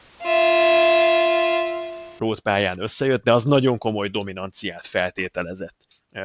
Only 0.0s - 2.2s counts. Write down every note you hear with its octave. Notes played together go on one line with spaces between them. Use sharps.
F4 E5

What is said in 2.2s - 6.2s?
rótpályán összejött, de az nagyon komoly dominanciát feltételezett.